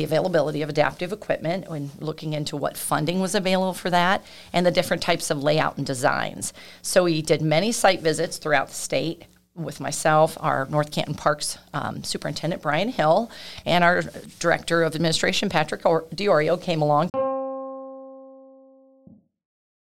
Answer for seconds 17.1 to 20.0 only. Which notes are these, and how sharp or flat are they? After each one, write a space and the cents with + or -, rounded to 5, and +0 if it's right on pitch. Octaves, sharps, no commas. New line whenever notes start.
C4 +30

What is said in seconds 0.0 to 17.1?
the availability of adaptive equipment when looking into what funding was available for that and the different types of layout and designs. So we did many site visits throughout the state with myself, our North Canton Parks um, Superintendent Brian Hill, and our Director of Administration Patrick Diorio came along